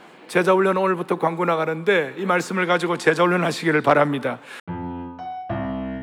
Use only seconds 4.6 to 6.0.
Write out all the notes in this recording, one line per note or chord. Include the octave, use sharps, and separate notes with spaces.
F2
F#5
C2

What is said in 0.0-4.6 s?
제자훈련 오늘부터 광고 나가는데 이 말씀을 가지고 제자훈련 하시기를 바랍니다.